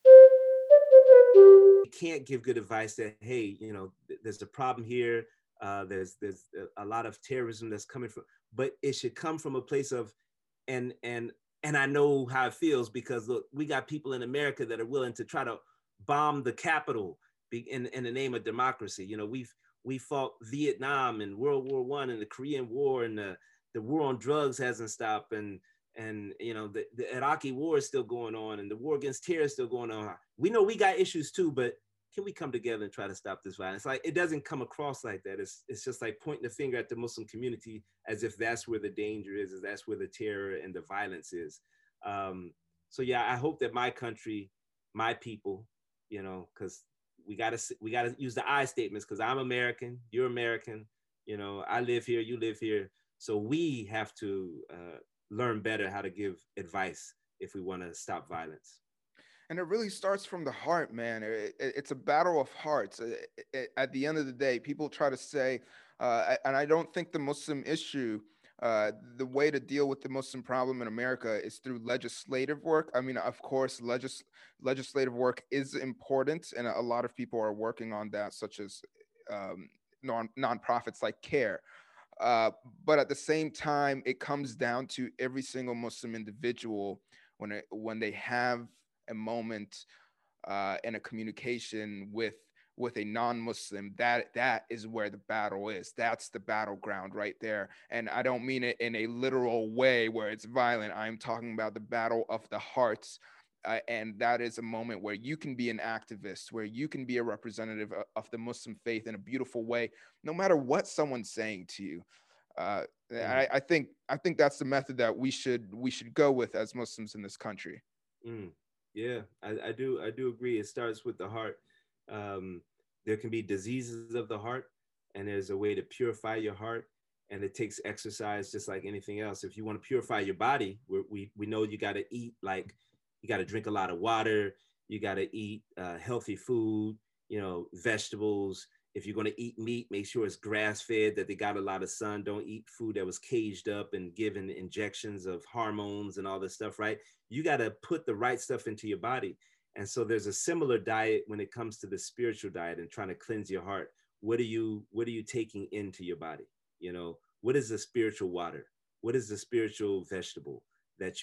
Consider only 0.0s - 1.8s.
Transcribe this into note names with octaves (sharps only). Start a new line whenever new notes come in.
C5
D5
C5
C5
B4
G4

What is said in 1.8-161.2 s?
can't give good advice that, hey, you know, there's a problem here. Uh, there's there's a lot of terrorism that's coming from, but it should come from a place of, and and and I know how it feels because look, we got people in America that are willing to try to bomb the Capitol in, in the name of democracy. You know, we've we fought Vietnam and World War One and the Korean War and the, the war on drugs hasn't stopped and and you know the, the Iraqi war is still going on and the war against terror is still going on. We know we got issues too, but can we come together and try to stop this violence? Like it doesn't come across like that. It's it's just like pointing the finger at the Muslim community as if that's where the danger is, as that's where the terror and the violence is. Um, so yeah, I hope that my country, my people, you know, because we gotta we gotta use the I statements because I'm American, you're American, you know, I live here, you live here. So we have to uh, learn better how to give advice if we want to stop violence. And it really starts from the heart, man. It, it, it's a battle of hearts. It, at the end of the day, people try to say, uh, and I don't think the Muslim issue uh, the way to deal with the Muslim problem in America is through legislative work. I mean, of course, legis- legislative work is important, and a lot of people are working on that, such as um, non nonprofits like CAIR. Uh, but at the same time, it comes down to every single Muslim individual when it, when they have a moment uh, and a communication with with a non-muslim that that is where the battle is. That's the battleground right there. And i don't mean it in a literal way where it's violent. I'm talking about the battle of the hearts uh, and that is a moment where you can be an activist where you can be a representative of, of the muslim faith in a beautiful way no matter what someone's saying to you. Uh, mm. I, I, think i think that's the method that we should we should go with as muslims in this country. Mm. yeah I, I do i do agree. It starts with the heart. Um, there can be diseases of the heart, and there's a way to purify your heart. And it takes exercise just like anything else. If you want to purify your body, we, we know you got to eat like you got to drink a lot of water, you got to eat uh, healthy food, you know, vegetables. If you're going to eat meat, make sure it's grass fed, that they got a lot of sun. Don't eat food that was caged up and given injections of hormones and all this stuff, right? You got to put the right stuff into your body. And so there's a similar diet when it comes to the spiritual diet and trying to cleanse your heart. What are you what are you taking into your body? You know, what is the spiritual water? What is the spiritual vegetable that